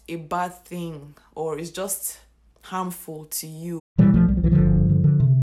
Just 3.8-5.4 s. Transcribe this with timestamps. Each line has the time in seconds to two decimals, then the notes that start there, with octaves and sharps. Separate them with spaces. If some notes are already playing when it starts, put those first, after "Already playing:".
3.98 B2 E3 G3
4.14 B1 F3 A3
4.28 B1 G3
4.37 F3
4.43 B1 E3
4.52 D3 F3
4.59 G1
4.75 G2
4.89 D3
5.04 D3
5.20 C3